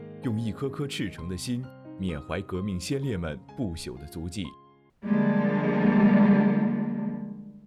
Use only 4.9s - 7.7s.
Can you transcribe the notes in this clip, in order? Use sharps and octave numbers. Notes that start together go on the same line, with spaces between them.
D3 F3 G3 G#3 A#3